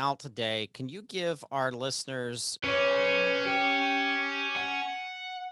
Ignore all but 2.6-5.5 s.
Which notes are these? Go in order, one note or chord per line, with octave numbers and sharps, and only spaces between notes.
C#4 B4 C#5
G4
F#5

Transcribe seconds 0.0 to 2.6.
out today, can you give our listeners